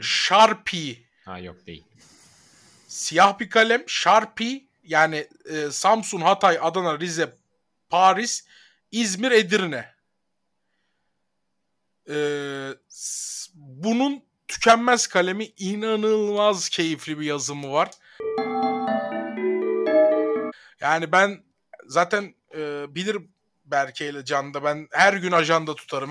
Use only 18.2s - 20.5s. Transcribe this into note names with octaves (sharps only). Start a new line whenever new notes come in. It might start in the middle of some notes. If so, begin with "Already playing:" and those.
Already playing: A4
B3 G5
B3 G5
A3 E5
E4
F#4
A4
D#4 D#5
A4
B3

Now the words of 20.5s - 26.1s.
Yani ben zaten e, bilir Berke ile Can'da ben her gün ajanda tutarım.